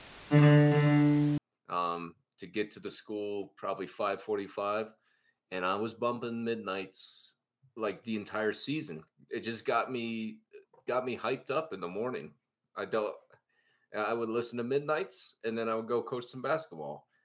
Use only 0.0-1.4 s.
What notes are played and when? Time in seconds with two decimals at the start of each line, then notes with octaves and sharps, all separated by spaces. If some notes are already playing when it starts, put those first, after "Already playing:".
0.31 D3
0.71 D3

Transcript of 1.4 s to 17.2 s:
Um, to get to the school, probably five forty five, and I was bumping Midnights like the entire season. It just got me got me hyped up in the morning. I don't. I would listen to Midnights and then I would go coach some basketball.